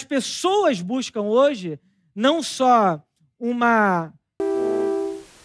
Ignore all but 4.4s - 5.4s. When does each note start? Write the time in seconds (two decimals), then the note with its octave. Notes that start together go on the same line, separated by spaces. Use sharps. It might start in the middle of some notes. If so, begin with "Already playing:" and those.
Already playing: E4 G4
4.55 B2 A3